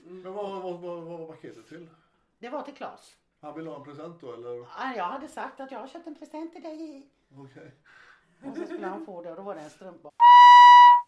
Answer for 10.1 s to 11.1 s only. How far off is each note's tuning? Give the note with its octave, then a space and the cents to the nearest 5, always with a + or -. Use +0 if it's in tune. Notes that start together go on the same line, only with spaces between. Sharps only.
B5 -20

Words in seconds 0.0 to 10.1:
Men vad, vad, vad, vad var paketet till? Det var till Klas. Han ville ha en present då eller? Ja, Jag hade sagt att jag har köpt en present till dig. Okej. Och så skulle han få det och då var det en strumpa.